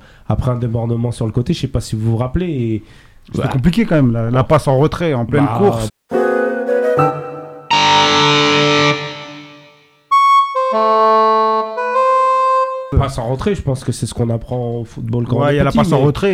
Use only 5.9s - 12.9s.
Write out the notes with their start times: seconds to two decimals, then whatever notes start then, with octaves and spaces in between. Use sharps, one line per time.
6.11 A#3 C4 F#4 G#4 B4
6.67 B4 C#5
6.82 D#5
6.97 D3 D#3 G5 E6
7.71 D3 A#5
10.12 C#6
10.55 C5
10.72 A3
11.77 B4
11.94 C5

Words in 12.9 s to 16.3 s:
Passe en retrait, je pense que c'est ce qu'on apprend au football quand on Ouais, il y a la passe en retrait.